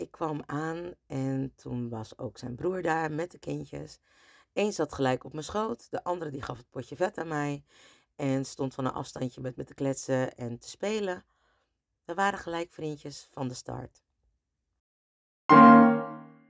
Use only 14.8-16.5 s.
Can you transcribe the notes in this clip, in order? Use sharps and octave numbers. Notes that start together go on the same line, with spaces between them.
D#3 A#3 C#4 C6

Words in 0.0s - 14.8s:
Ik kwam aan en toen was ook zijn broer daar met de kindjes. Eén zat gelijk op mijn schoot. De andere die gaf het potje vet aan mij. En stond van een afstandje met me te kletsen en te spelen. We waren gelijk vriendjes van de start.